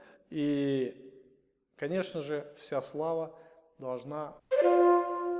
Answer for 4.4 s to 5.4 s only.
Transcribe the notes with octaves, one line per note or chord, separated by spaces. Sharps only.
C5
D5
F4